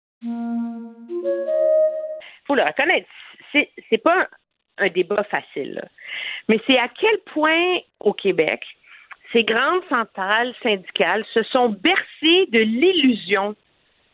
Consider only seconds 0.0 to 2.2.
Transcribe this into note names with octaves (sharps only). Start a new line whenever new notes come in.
A#3
F4
C#5
D#5